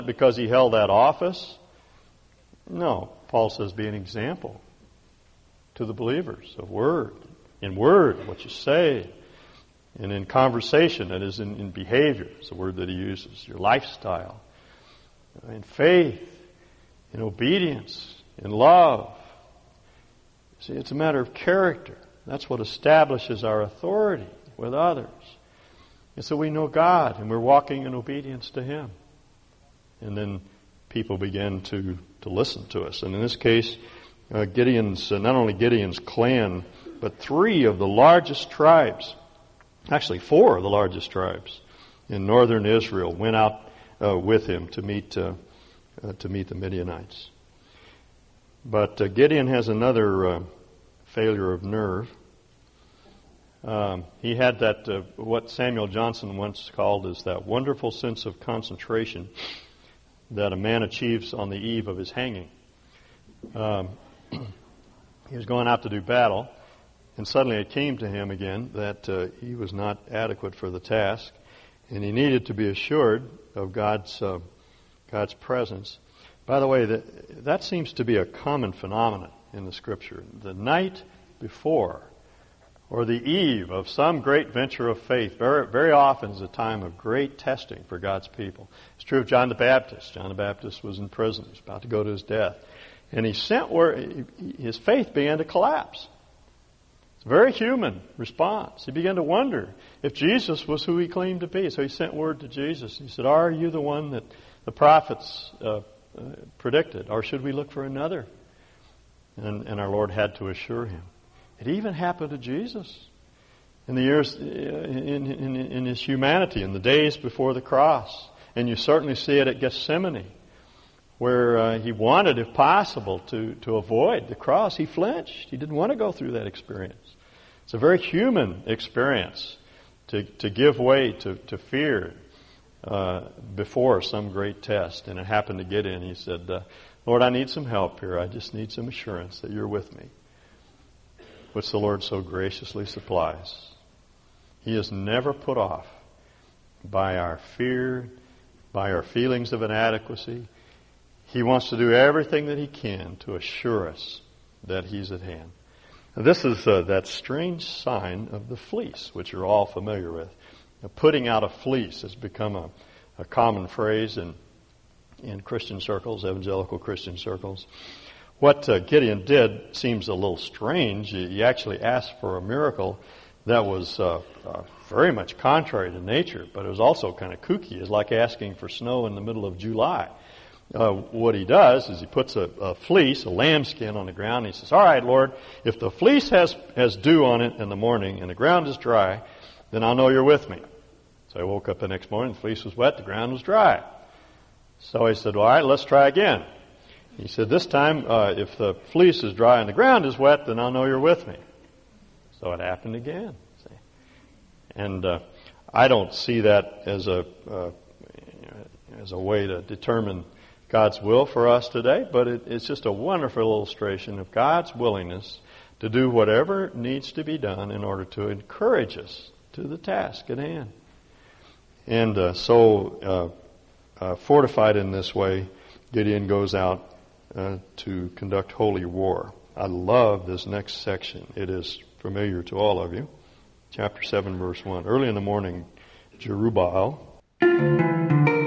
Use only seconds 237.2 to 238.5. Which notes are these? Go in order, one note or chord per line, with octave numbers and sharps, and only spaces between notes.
F4
D2
E3
D3
A#4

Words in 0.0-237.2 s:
because he held that office? No. Paul says, be an example to the believers of word. In word, what you say, and in conversation, that is in, in behavior, is the word that he uses, your lifestyle in faith, in obedience, in love. See, it's a matter of character. That's what establishes our authority with others. And so we know God and we're walking in obedience to Him. And then people began to, to listen to us. And in this case, uh, Gideon's, uh, not only Gideon's clan, but three of the largest tribes, actually four of the largest tribes in northern Israel went out uh, with him to meet uh, uh, to meet the Midianites. But uh, Gideon has another failure of nerve. Um, he had that what Samuel Johnson once called as that wonderful sense of concentration that a man achieves on the eve of his hanging. Um, he was going out to do battle, and suddenly it came to him again that uh, he was not adequate for the task, and he needed to be assured of God's uh, God's presence. By the way, that that seems to be a common phenomenon in the Scripture. The night before, or the eve of some great venture of faith, very, very often is a time of great testing for God's people. It's true of John the Baptist. John the Baptist was in prison; he was about to go to his death, and he sent where his faith began to collapse. It's a very human response. He began to wonder if Jesus was who he claimed to be. So he sent word to Jesus. He said, Are you the one that the prophets uh, uh, predicted, or should we look for another? And, and, our Lord had to assure him. It even happened to Jesus in the years, in, in, in his humanity, in the days before the cross. And you certainly see it at Gethsemane where uh, he wanted, if possible, to, to avoid the cross. He flinched. He didn't want to go through that experience. It's a very human experience to, to give way to, to fear uh, before some great test. And it happened to Gideon. He said, uh, Lord, I need some help here. I just need some assurance that you're with me, which the Lord so graciously supplies. He is never put off by our fear, by our feelings of inadequacy. He wants to do everything that he can to assure us that he's at hand. Now, this is uh, that strange sign of the fleece, which you're all familiar with. Now, putting out a fleece has become a, a common phrase in, in Christian circles, evangelical Christian circles. What uh, Gideon did seems a little strange. He actually asked for a miracle that was uh, uh, very much contrary to nature, but it was also kind of kooky. It's like asking for snow in the middle of July. Uh, what he does is he puts a, a, fleece, a lambskin on the ground. And he says, "All right, Lord, if the fleece has has dew on it in the morning and the ground is dry, then I'll know you're with me." So I woke up the next morning. The fleece was wet. The ground was dry. So he said, "All right, let's try again." He said, "This time, uh, if the fleece is dry and the ground is wet, then I'll know you're with me." So it happened again. See? And uh, I don't see that as a uh, as a way to determine God's will for us today, but it, it's just a wonderful illustration of God's willingness to do whatever needs to be done in order to encourage us to the task at hand. And uh, so, uh, uh, fortified in this way, Gideon goes out uh, to conduct holy war. I love this next section. It is familiar to all of you. Chapter 7, verse 1. Early in the morning, Jerubbaal,